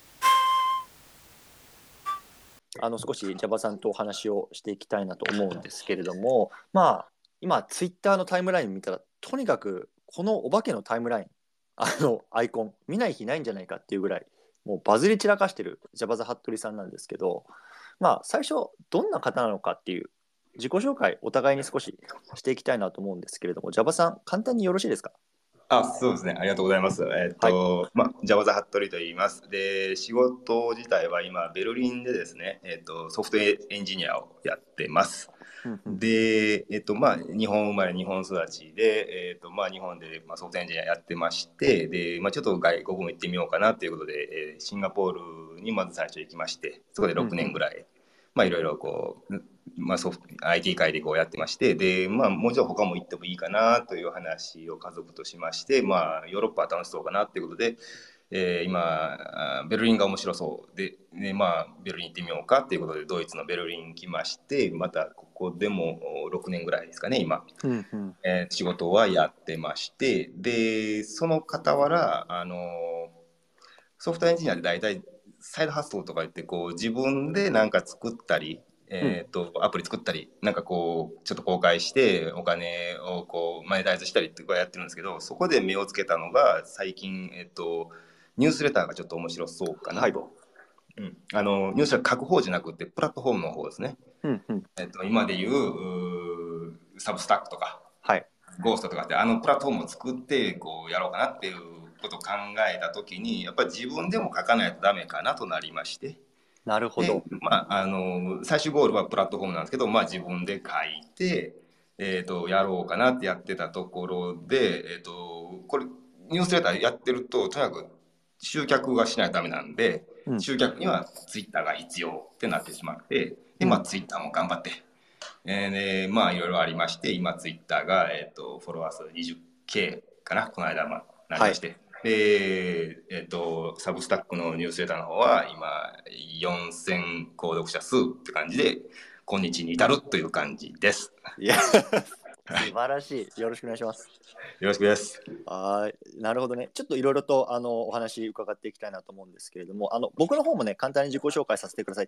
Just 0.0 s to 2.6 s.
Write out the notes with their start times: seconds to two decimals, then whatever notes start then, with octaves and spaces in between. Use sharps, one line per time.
0.23 C6
2.06 D6